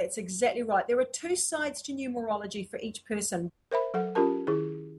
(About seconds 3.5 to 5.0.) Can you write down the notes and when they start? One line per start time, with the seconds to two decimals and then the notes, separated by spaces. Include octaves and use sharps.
3.71 A#4 C5 E5 B5
3.94 F#3 A4 F#5
4.15 C#4 F4 G4 A#4 A5
4.47 D#3 E4 G#4